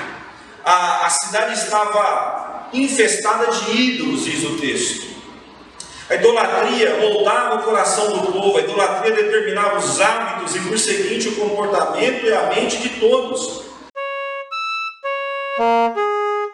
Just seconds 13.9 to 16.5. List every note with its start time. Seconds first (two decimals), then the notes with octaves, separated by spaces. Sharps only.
13.96 C#5
14.52 E6
15.04 C#5
15.59 A#3
15.96 G#4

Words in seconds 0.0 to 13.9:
a, a cidade estava infestada de ídolos, diz o texto. A idolatria moldava o coração do povo, a idolatria determinava os hábitos e, por seguinte, o comportamento e a mente de todos.